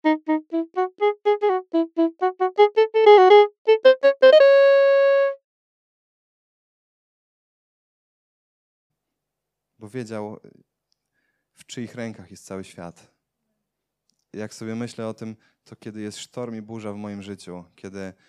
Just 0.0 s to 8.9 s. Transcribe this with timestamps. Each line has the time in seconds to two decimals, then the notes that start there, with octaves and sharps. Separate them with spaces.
0.05 D#4
0.28 D#4
0.53 E4
0.77 F#4
1.01 G#4
1.26 G#4
1.42 G#4
1.49 F#4
1.74 E4
1.98 E4
2.22 F#4
2.41 F#4
2.59 G#4
2.77 A4
2.95 A4
3.06 G#4
3.18 F#4
3.30 G#4
3.68 A4
3.85 C5
4.04 C#5
4.23 C5
4.33 D#5
4.40 C#5